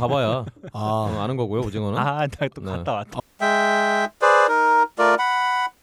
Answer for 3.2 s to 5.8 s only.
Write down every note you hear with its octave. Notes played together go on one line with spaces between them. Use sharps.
G#3 E5 G5
G#4 B4 C5 D5
D#4 A#4
A3 F4 A#4 D5
F#5 B5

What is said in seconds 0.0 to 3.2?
가봐야 아, 어, 아는 거고요. 오징어는. 아, 아, 나또 네. 갔다 왔다.